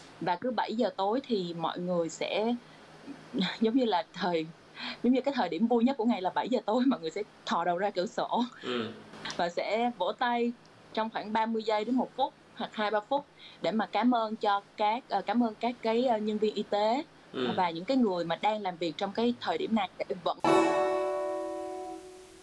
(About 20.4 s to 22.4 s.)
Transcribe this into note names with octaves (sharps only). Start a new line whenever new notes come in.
E4 F#4 D5 A5